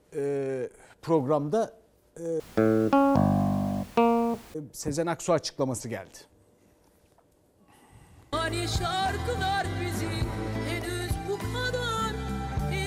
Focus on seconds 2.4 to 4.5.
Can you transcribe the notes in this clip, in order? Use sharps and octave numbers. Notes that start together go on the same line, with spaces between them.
A2
C#4
G1
A#3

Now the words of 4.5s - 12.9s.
Sezen Aksu açıklaması geldi. Hani şarkılar bizi